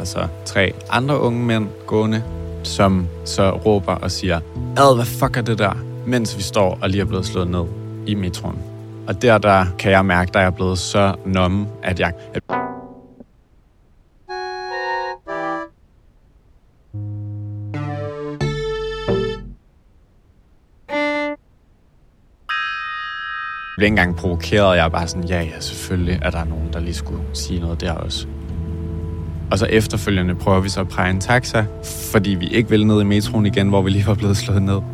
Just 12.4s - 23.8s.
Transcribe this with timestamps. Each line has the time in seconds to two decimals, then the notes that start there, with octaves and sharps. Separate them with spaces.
12.49 F#2 C3 B3
14.29 F#4 G#5
14.69 B4 C5 A#5
15.27 E3 E4 G4 D5
16.93 G#2
17.74 D3
18.41 F#1 D2 A4
19.08 B1 A#2 G3
20.90 D4
22.49 D#6 E6 G6 G#6 A#6 D#7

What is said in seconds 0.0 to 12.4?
så tre andre unge mænd gående, som så råber og siger, Ad, hvad fuck er det der? Mens vi står og lige er blevet slået ned i metroen. Og der, der kan jeg mærke, at jeg er blevet så numme, at jeg, jeg